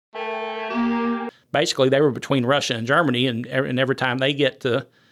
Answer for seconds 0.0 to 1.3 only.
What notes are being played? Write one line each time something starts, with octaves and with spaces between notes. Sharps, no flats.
A3 A#4 G5 G#5
A#3 G4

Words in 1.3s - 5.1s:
basically they were between Russia and Germany. And, and every time they get uh,